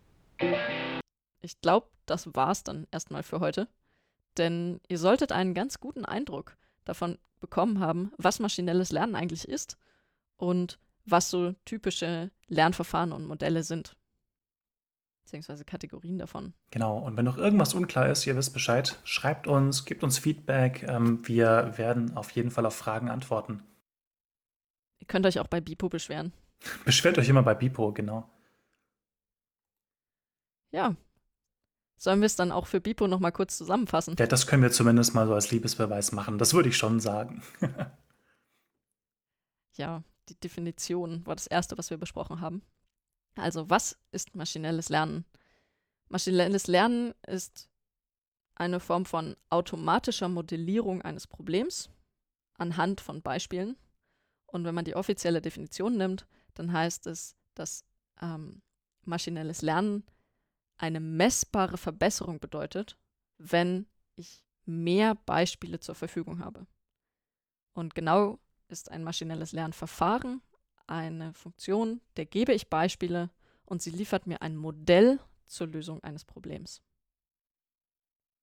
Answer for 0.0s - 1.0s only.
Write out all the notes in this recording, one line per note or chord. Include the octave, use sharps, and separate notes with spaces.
C3 F3 C#5
B2 A#3 D5
C3 E3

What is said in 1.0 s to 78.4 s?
ich glaube, das war's dann erstmal für heute. Denn ihr solltet einen ganz guten Eindruck davon bekommen haben, was maschinelles Lernen eigentlich ist und was so typische Lernverfahren und Modelle sind. Beziehungsweise Kategorien davon. Genau, und wenn noch irgendwas unklar ist, ihr wisst Bescheid, schreibt uns, gebt uns Feedback. Ähm, wir werden auf jeden Fall auf Fragen antworten. Ihr könnt euch auch bei Bipo beschweren. Beschwert euch immer bei Bipo, genau. Ja. Sollen wir es dann auch für Bipo nochmal kurz zusammenfassen? Ja, das können wir zumindest mal so als Liebesbeweis machen. Das würde ich schon sagen. ja, die Definition war das erste, was wir besprochen haben. Also, was ist maschinelles Lernen? Maschinelles Lernen ist eine Form von automatischer Modellierung eines Problems anhand von Beispielen. Und wenn man die offizielle Definition nimmt, dann heißt es, dass ähm, maschinelles Lernen eine messbare Verbesserung bedeutet, wenn ich mehr Beispiele zur Verfügung habe. Und genau ist ein maschinelles Lernverfahren eine Funktion, der gebe ich Beispiele und sie liefert mir ein Modell zur Lösung eines Problems.